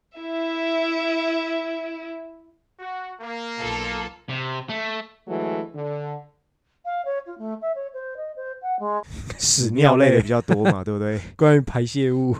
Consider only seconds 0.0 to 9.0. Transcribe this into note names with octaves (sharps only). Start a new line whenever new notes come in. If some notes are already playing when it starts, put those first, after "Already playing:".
E4 E5
F#4
A#3
B1 F4 A4
C3
A3
D2 E3 F#3 G#3 A3 F#4
D3
F5
C#5
F4
A3
E5
C#5
C5
D#5
C5
F#5
G#3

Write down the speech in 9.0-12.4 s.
屎尿类的比较多嘛， 对不对？关于排泄物。